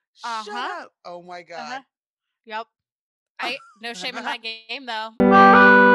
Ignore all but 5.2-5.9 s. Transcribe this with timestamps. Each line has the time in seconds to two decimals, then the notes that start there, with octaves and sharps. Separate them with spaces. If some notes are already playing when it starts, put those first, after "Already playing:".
Already playing: G3 B3
5.32 G4
5.54 B4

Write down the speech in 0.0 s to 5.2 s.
uh-huh. shut up! Oh my uh-huh. god. Uh-huh. Yep. I no shame in my game though.